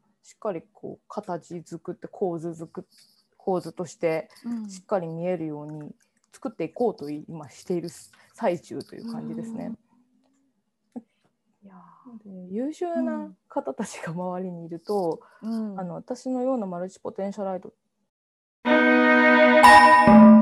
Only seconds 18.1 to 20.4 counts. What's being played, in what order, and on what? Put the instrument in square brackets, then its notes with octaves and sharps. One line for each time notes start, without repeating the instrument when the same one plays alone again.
[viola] B3 D#4
[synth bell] G#5 B5 A#6
A3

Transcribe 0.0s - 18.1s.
しっかりこう形作って構図作構図としてしっかり見えるように作っていこうと今している最中という感じですね。いや優秀な方たちが周りにいると、うん、あの私のようなマルチポテンシャライト